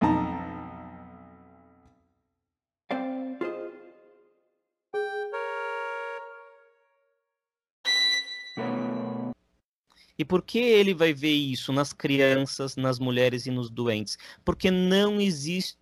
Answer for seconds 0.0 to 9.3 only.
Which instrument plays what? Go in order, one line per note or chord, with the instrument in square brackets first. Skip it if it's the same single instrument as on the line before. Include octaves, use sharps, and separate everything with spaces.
[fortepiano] B1 F2 D#4 A5 A#5
[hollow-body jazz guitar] C4 C5 D5 F5
F4 G#4 C5 D#5
[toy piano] G#4 [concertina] G5
[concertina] A#4 C#5
[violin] B6
[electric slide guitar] B2 A3 B3 A#4 B4 C#5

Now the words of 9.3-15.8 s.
E por que ele vai ver isso nas crianças, nas mulheres e nos doentes? Porque não existe.